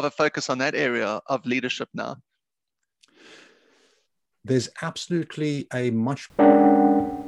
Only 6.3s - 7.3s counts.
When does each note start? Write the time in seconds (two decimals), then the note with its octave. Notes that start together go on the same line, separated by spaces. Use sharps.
6.39 G#3 C#4 D4 A#4 F#5 G5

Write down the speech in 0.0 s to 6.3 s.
of a focus on that area of leadership now? There's absolutely a much